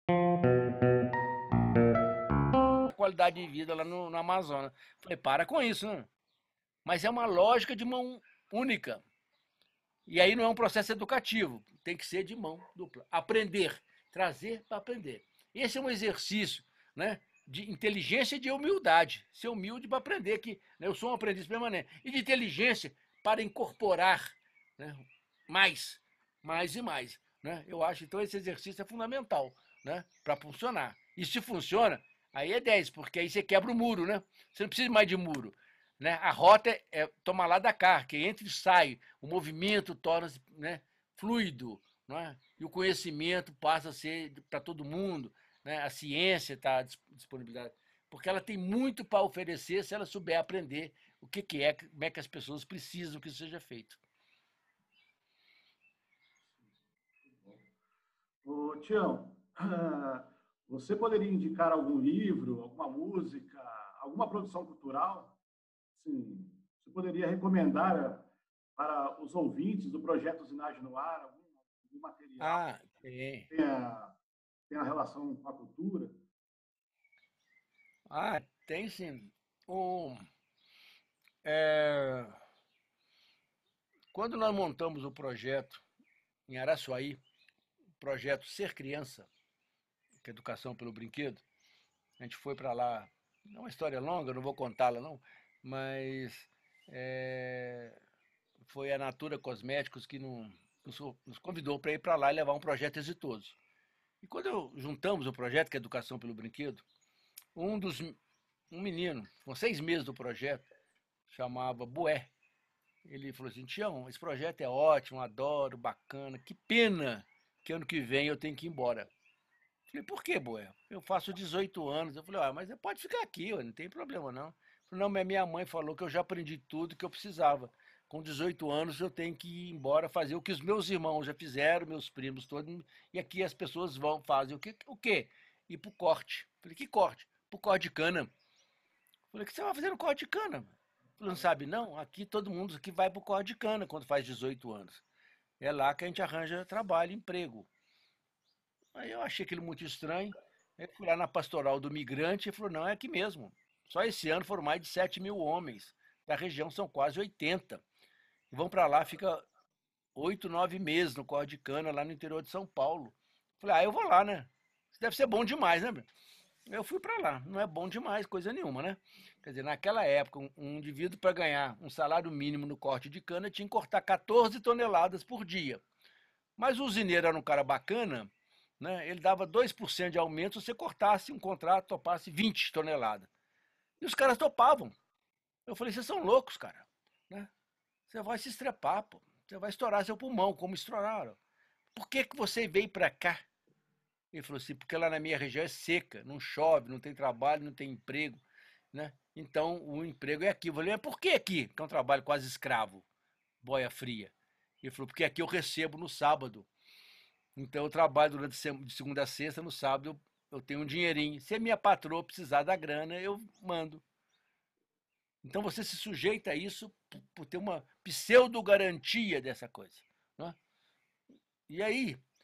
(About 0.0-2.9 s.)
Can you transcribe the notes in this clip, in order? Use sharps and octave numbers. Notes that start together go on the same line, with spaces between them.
F3
B2
B2
A#5
A#1
A#2
E5
C#2
C4